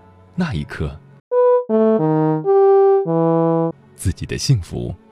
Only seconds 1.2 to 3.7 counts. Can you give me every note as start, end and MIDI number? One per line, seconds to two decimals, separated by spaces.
1.32 1.56 71
1.70 1.97 57
1.99 2.38 51
2.45 3.01 67
3.07 3.68 52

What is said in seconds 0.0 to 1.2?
那一刻，